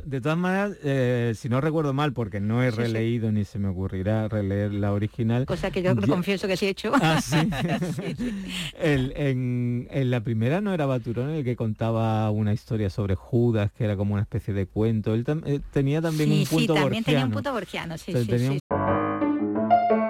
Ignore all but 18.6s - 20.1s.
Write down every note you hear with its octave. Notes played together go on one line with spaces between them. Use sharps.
G1
G#1
D4
G#2
A2
F5
A3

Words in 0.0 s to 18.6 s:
De todas maneras, eh, si no recuerdo mal, porque no he releído ni se me ocurrirá releer la original. Cosa que yo confieso que sí he hecho. Ah, sí. en, la primera no era Baturón el que contaba una historia sobre Judas, que era como una especie de cuento. Él eh, tenía también un punto sí, también tenía un punto borgiano, sí, Tenía un